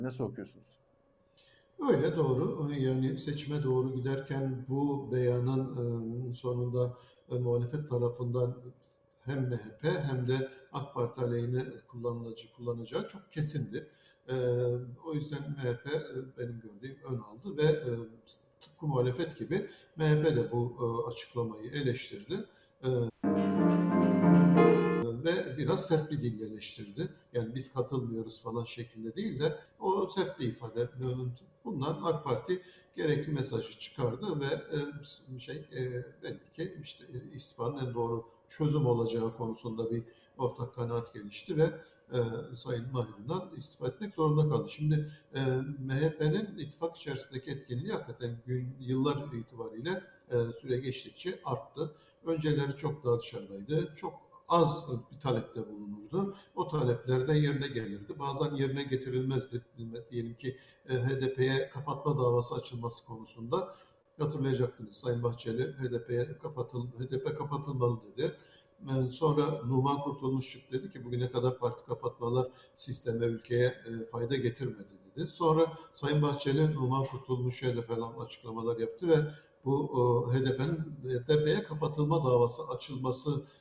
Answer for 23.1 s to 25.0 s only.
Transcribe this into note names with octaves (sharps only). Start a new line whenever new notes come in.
G2 D#3 G#3
F3 G#3 D4
G2 F3 C4 D#4
F2 D3 F3
D#3 A#3 F4 G#4